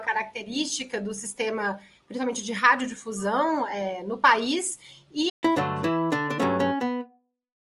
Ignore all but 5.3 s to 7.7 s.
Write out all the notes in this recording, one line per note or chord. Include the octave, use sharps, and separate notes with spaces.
E4
G2 D3 F#3 A3 D4
E3 E4
D3 D4
D4
G2 F#3 A3 C#4
C#4
B3